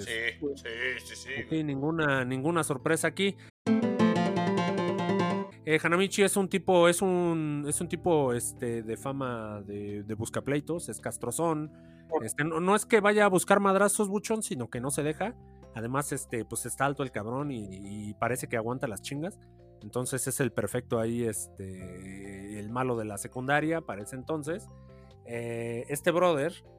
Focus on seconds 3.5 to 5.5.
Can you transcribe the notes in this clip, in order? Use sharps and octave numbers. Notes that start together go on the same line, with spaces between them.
A3 C4
G3 B3
F3 A3
F3
G3
F3
G3
F3
G3
F3
G3
F3
G3
F3
G3